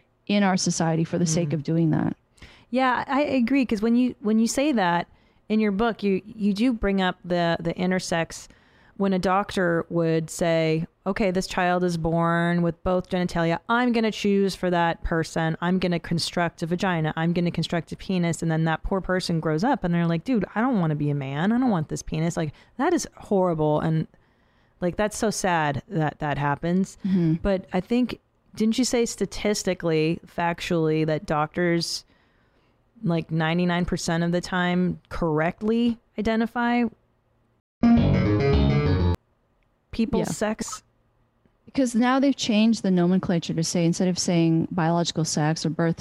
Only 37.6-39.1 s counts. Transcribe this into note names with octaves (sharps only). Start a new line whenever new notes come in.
A#3
F#1
A2
G#2
C#3
C#2
D3
F#2
F2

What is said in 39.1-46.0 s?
people's Yeah. sex? Because now they've changed the nomenclature to say instead of saying biological sex or birth